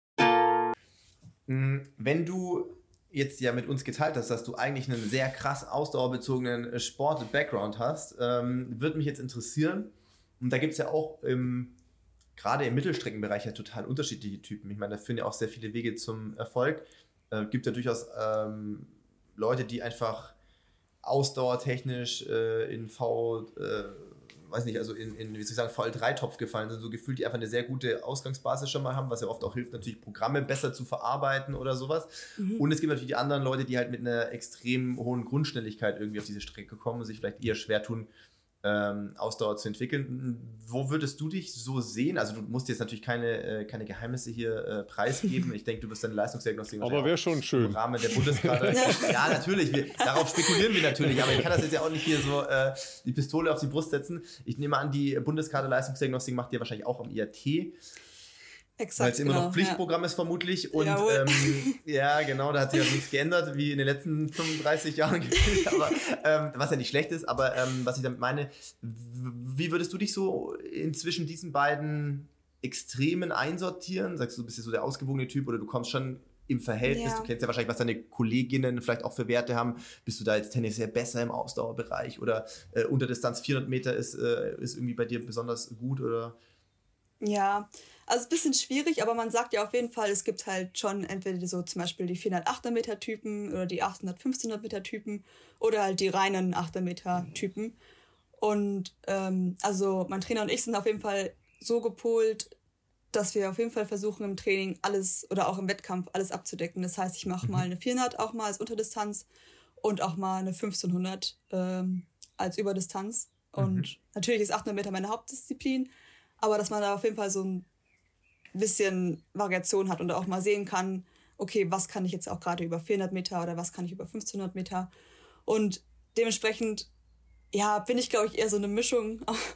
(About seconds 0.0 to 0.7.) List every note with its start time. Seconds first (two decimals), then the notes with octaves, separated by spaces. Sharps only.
0.18 A#2 F3 A#3 F4 A4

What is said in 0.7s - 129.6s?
Mm, wenn du jetzt ja mit uns geteilt hast, dass du eigentlich einen sehr krass ausdauerbezogenen äh, Sport-Background hast, ähm, würde mich jetzt interessieren. Und da gibt es ja auch im, gerade im Mittelstreckenbereich ja total unterschiedliche Typen. Ich meine, da führen ja auch sehr viele Wege zum Erfolg. Äh, gibt ja durchaus ähm, Leute, die einfach ausdauertechnisch äh, in V äh, weiß nicht, also in, in wie soll ich sagen, VL3-Topf gefallen sind, so gefühlt, die einfach eine sehr gute Ausgangsbasis schon mal haben, was ja oft auch hilft, natürlich Programme besser zu verarbeiten oder sowas. Mhm. Und es gibt natürlich die anderen Leute, die halt mit einer extrem hohen Grundschnelligkeit irgendwie auf diese Strecke kommen und sich vielleicht eher schwer tun, ähm, Ausdauer zu entwickeln. Wo würdest du dich so sehen? Also du musst jetzt natürlich keine, äh, keine Geheimnisse hier äh, preisgeben. Ich denke, du wirst deine Leistungsdiagnostik Aber wäre schon schön. Im Rahmen der Bundeskarte. ja, natürlich. Wir, darauf spekulieren wir natürlich. Aber ich kann das jetzt ja auch nicht hier so äh, die Pistole auf die Brust setzen. Ich nehme an, die Bundeskarte Leistungsdiagnostik macht ihr wahrscheinlich auch am IAT. Exakt. Weil es immer genau, noch Pflichtprogramm ja. ist vermutlich. Und ähm, ja, genau, da hat sich ja nichts geändert, wie in den letzten 35 Jahren gefühlt, aber ähm, was ja nicht schlecht ist, aber ähm, was ich damit meine, wie würdest du dich so inzwischen diesen beiden Extremen einsortieren? Sagst du, du bist ja so der ausgewogene Typ oder du kommst schon im Verhältnis, ja. du kennst ja wahrscheinlich, was deine Kolleginnen vielleicht auch für Werte haben. Bist du da jetzt tendenziell besser im Ausdauerbereich oder äh, Unterdistanz 400 Meter ist, äh, ist irgendwie bei dir besonders gut oder? Ja, also ein bisschen schwierig, aber man sagt ja auf jeden Fall, es gibt halt schon entweder so zum Beispiel die 400 Meter Typen oder die 800, 1500 Meter Typen oder halt die reinen 800 Meter Typen. Und ähm, also mein Trainer und ich sind auf jeden Fall so gepolt, dass wir auf jeden Fall versuchen im Training alles oder auch im Wettkampf alles abzudecken. Das heißt, ich mache mhm. mal eine 400 auch mal als Unterdistanz und auch mal eine 1500 ähm, als Überdistanz. Und mhm. natürlich ist 800 Meter meine Hauptdisziplin, aber dass man da auf jeden Fall so ein bisschen Variation hat und auch mal sehen kann, okay, was kann ich jetzt auch gerade über 400 Meter oder was kann ich über 1500 Meter. Und dementsprechend ja, bin ich, glaube ich, eher so eine Mischung